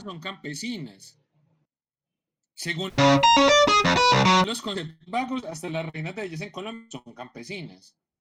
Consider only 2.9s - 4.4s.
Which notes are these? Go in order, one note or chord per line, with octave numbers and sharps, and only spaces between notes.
C#3
A#5
C#4
D5
G#4
F2
B4
C2
F#3